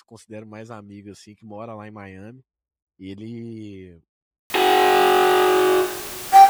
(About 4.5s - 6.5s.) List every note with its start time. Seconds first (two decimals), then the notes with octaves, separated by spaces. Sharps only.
4.55 F#4 G#4
6.33 G5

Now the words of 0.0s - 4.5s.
considero mais amigo, assim, que mora lá em Miami. Ele